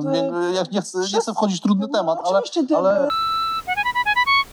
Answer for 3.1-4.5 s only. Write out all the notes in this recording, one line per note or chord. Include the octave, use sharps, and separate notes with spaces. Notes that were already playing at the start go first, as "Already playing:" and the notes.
Already playing: E6
F#5
G#5
B5
B5
G#5
B5
C#6